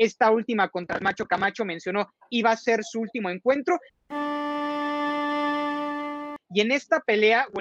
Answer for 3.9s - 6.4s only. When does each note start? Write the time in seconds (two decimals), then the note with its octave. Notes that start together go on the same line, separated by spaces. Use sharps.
4.12 D4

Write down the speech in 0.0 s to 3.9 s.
esta última contra el Macho Camacho mencionó iba a ser su último encuentro